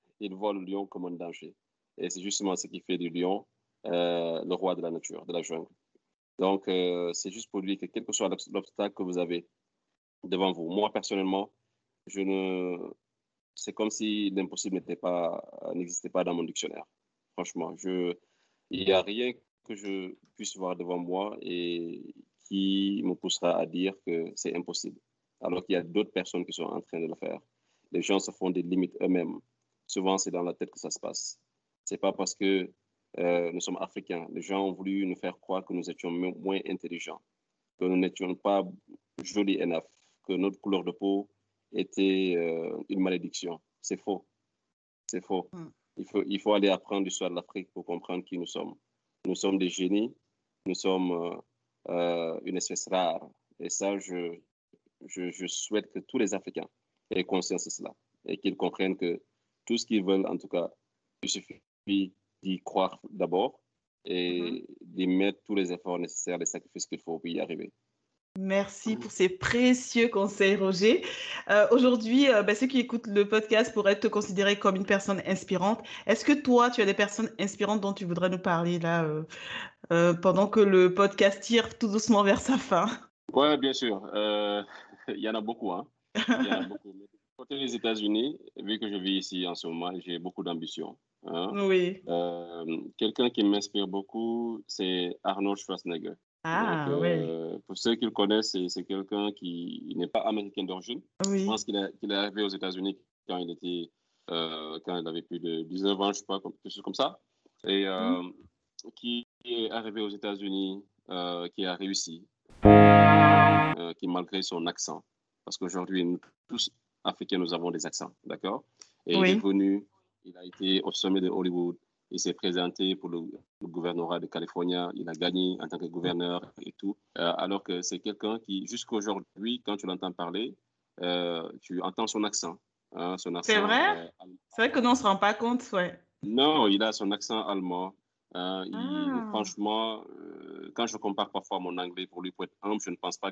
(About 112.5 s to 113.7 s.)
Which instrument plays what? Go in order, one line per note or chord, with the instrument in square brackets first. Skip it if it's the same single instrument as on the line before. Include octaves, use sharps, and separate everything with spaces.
[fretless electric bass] G#2 [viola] D#3 C#4 [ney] F5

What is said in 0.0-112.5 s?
ils voient le lion comme un danger. Et c'est justement ce qui fait du lion euh, le roi de la nature, de la jungle. Donc, euh, c'est juste pour lui que quel que soit l'obstacle que vous avez devant vous, moi personnellement, je ne, c'est comme si l'impossible n'était pas, n'existait pas dans mon dictionnaire. Franchement, il n'y a rien que je puisse voir devant moi et qui me poussera à dire que c'est impossible. Alors qu'il y a d'autres personnes qui sont en train de le faire. Les gens se font des limites eux-mêmes. Souvent, c'est dans la tête que ça se passe. C'est pas parce que euh, nous sommes africains. Les gens ont voulu nous faire croire que nous étions moins intelligents, que nous n'étions pas jolis enough, que notre couleur de peau était euh, une malédiction. C'est faux. C'est faux. Mm. Il faut, il faut aller apprendre l'histoire de l'Afrique pour comprendre qui nous sommes. Nous sommes des génies, nous sommes euh, une espèce rare. Et ça, je, je, je, souhaite que tous les Africains aient conscience de cela et qu'ils comprennent que tout ce qu'ils veulent, en tout cas, il suffit d'y croire d'abord et mm-hmm. d'y mettre tous les efforts nécessaires, les sacrifices qu'il faut pour y arriver. Merci pour ces précieux conseils, Roger. Euh, Aujourd'hui, euh, ben, ceux qui écoutent le podcast pourraient te considérer comme une personne inspirante. Est-ce que toi, tu as des personnes inspirantes dont tu voudrais nous parler là euh, pendant que le podcast tire tout doucement vers sa fin? Oui, bien sûr. Il y en a beaucoup. Hein. Il y en a beaucoup. Côté les États-Unis, vu que je vis ici en ce moment, j'ai beaucoup d'ambition. Hein. Oui. Quelqu'un qui m'inspire beaucoup, c'est Arnold Schwarzenegger. Ah, euh, Pour ceux qui le connaissent, c'est quelqu'un qui n'est pas américain d'origine. Je pense qu'il est, arrivé aux États-Unis quand il était, euh, quand il avait plus de 19 ans, je sais pas, quelque chose comme ça. Et euh, mm. qui est arrivé aux États-Unis, qui a réussi,